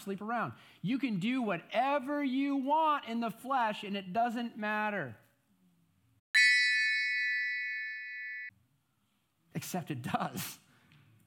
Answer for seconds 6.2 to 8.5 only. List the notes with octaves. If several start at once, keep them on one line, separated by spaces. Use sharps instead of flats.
A6 B6 C#7 D#7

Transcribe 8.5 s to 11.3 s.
Except it does.